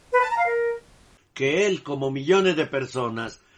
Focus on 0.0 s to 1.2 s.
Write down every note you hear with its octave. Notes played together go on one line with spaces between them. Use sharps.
B4
A5
A#5
F5
A#4